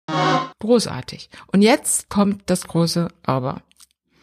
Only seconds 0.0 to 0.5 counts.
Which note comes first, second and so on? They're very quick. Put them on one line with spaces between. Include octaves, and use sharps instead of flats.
D#3 C#4 F#4 C4